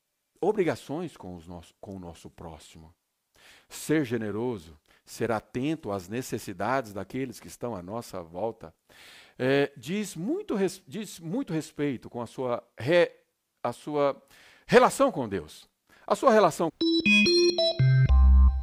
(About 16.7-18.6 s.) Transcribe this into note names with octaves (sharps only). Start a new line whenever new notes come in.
E4
G#3
F4
E5
C3
C2